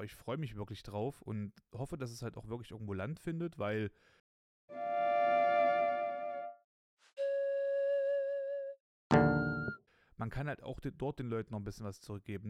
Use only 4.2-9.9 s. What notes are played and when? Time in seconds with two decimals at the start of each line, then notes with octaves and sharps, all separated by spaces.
4.74 D5 F5
7.18 C#5
9.11 A#1 D#2 D3 F6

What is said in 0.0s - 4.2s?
ich freue mich wirklich drauf und hoffe, dass es halt auch wirklich irgendwo Land findet, weil